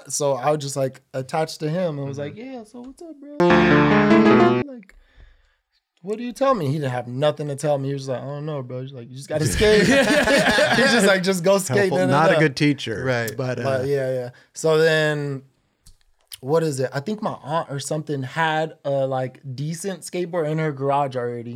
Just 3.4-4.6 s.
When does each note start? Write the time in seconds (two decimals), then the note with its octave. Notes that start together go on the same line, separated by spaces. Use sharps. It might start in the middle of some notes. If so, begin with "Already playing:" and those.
Already playing: F3
3.50 D2
3.71 D3
3.91 G#3
4.10 A3 E4
4.25 E4 G#4
4.31 B2
4.40 F4